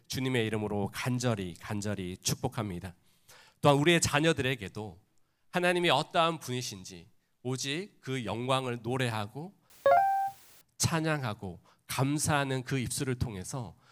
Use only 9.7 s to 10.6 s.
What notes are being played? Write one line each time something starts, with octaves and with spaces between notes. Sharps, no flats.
C#5
F5
G5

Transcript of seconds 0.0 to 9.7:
주님의 이름으로 간절히 간절히 축복합니다. 또한 우리의 자녀들에게도 하나님이 어떠한 분이신지 오직 그 영광을 노래하고